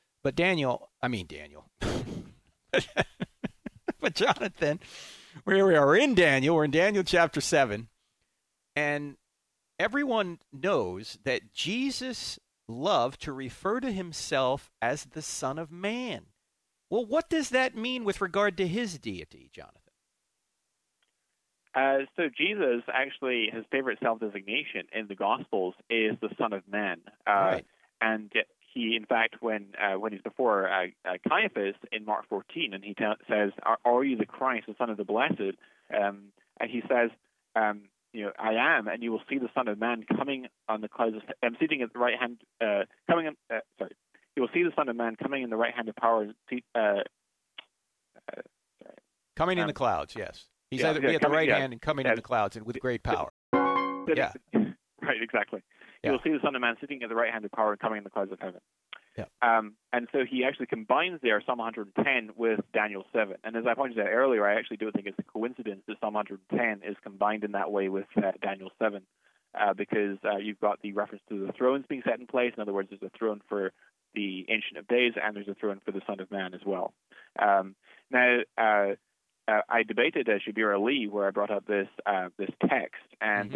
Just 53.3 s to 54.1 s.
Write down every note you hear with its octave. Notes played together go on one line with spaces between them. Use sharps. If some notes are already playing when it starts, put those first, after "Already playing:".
C#4 F#4 B4 C6
C#6
C6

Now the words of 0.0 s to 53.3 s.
But Daniel, I mean Daniel. but Jonathan, where we are in Daniel, we're in Daniel chapter 7. And everyone knows that Jesus loved to refer to himself as the Son of Man. Well, what does that mean with regard to his deity, Jonathan? Uh, so Jesus actually his favorite self-designation in the Gospels is the Son of Man, uh, right. and he, in fact, when uh, when he's before uh, uh, Caiaphas in Mark 14, and he t- says, are, "Are you the Christ, the Son of the Blessed?" Um, and he says, um, "You know, I am, and you will see the Son of Man coming on the clouds. Of, I'm sitting at the right hand, uh, coming. In, uh, sorry, you will see the Son of Man coming in the right hand of power. Uh, uh, sorry. Coming in Um, the clouds, yes. He's yeah, either yeah, be at the right yeah. hand and coming Yeah. in the clouds and with great power.